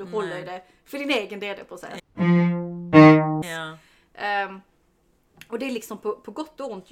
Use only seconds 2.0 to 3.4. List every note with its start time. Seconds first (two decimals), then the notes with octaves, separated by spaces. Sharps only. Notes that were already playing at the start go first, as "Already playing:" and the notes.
2.18 F3
2.94 D#3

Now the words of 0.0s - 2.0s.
Du håller ju det för din egen DD-process.